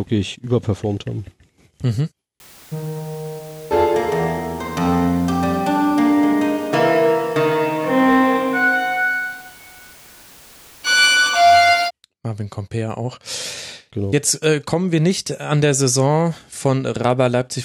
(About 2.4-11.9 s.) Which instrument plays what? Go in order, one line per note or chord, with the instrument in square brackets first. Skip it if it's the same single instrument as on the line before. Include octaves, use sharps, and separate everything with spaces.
[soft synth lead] D#3
[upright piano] F4 G#4 A4 [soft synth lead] D5
[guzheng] A#3
E2
C5
F2
G4
G3
D4
A#3
G#3
D#4
[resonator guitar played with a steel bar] E3 A#3
D#3
[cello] C4
[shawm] F#5
[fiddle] D6 F#6
F5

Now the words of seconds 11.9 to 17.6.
Marvin Comper auch. Genau. Jetzt äh, kommen wir nicht an der Saison von Raba Leipzig